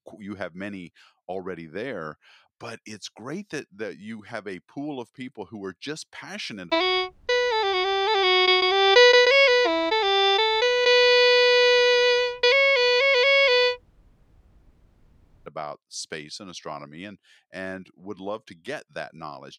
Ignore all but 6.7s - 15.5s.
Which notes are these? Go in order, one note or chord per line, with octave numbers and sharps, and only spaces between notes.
E4
F#4
B4
A4
G4
F#4
G4
A4
G4
F#4
F#4
F#4
G4
B4
B4
B4
C#5
B4
E4
A4
G4
A4
B4
B4
B4
C#5
B4
C#5
B4
C#5
B4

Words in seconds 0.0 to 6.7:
you have many already there but it's great that that you have a pool of people who are just passionate